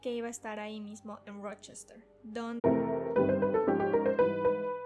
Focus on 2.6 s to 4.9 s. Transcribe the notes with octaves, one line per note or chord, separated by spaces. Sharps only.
F2 C3 E3 A3 A#4
G1 G2 D#3 G3 C4 B4
C5
B4
A4
G#2 F3 G#3 C#4 G4
G4
A#4
C5
G#2 E3 G3 B4
B4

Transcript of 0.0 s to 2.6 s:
que iba a estar ahí mismo en Rochester. Don